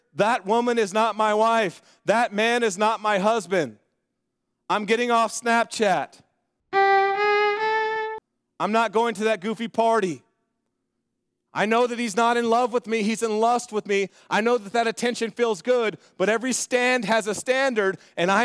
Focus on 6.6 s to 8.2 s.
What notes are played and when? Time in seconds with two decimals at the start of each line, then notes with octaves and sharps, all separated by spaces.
6.74 G4
7.17 G#4
7.60 A4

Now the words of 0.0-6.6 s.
that woman is not my wife. That man is not my husband. I'm getting off Snapchat.